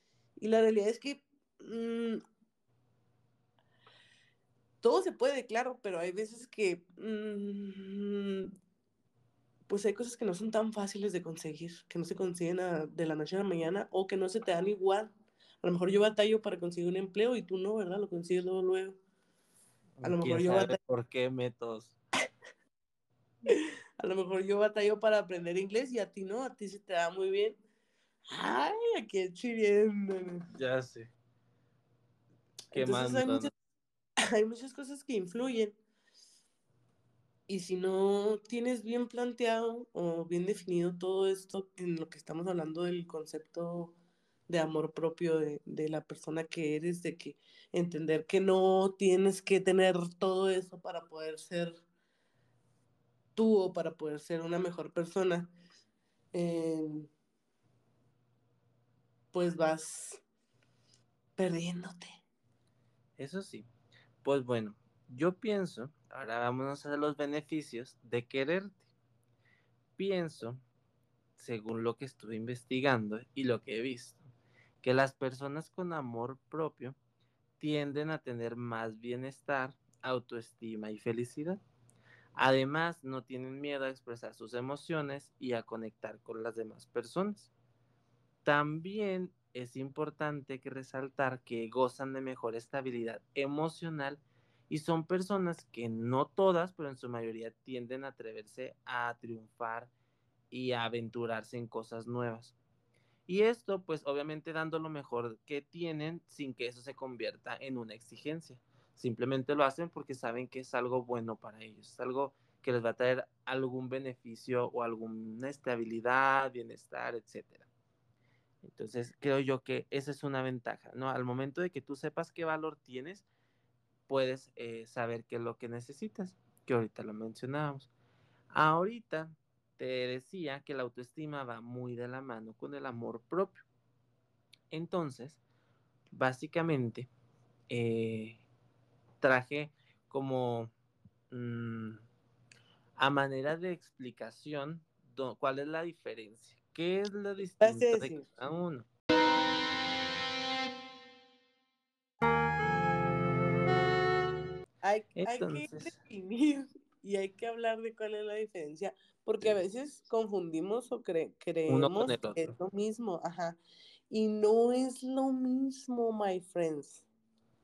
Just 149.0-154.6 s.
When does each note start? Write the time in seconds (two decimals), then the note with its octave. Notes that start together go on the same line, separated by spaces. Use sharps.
149.10 C4 D#4 A4 B4
152.22 D#2 A#3 G#5 A#5
152.60 C3 F3 A4
153.67 F#4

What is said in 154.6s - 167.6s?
Hay, hay que definir y hay que hablar de cuál es la diferencia, porque a veces confundimos o creemos que es lo mismo, ajá, y no es lo mismo, my friends.